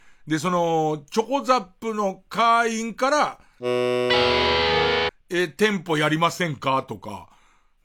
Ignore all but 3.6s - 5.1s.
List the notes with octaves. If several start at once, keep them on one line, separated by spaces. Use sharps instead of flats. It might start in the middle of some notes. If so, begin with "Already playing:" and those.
B2
G#4 B4
A#3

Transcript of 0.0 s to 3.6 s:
で、その、チョコザップの会員から、